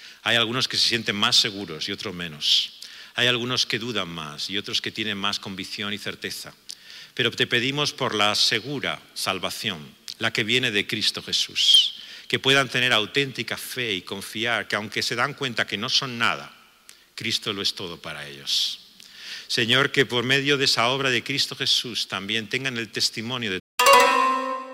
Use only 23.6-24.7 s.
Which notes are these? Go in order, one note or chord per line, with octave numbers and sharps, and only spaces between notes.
B3
C#5
B3
C4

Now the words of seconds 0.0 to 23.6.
Hay algunos que se sienten más seguros y otros menos. Hay algunos que dudan más y otros que tienen más convicción y certeza. Pero te pedimos por la segura salvación la que viene de Cristo Jesús. Que puedan tener auténtica fe y confiar que aunque se dan cuenta que no son nada, Cristo lo es todo para ellos. Señor, que por medio de esa obra de Cristo Jesús también tengan el testimonio de